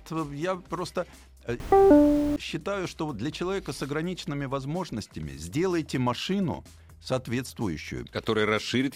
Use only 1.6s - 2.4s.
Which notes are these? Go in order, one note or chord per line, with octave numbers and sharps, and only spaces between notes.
G4
D4